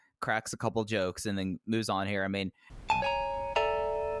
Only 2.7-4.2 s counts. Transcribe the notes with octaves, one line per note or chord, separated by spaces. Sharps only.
B1 G2 G#5 A5
C#5 G#5 A#5
A4 D5 E5 G#5 A#5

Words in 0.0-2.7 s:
cracks a couple jokes and then moves on here. I mean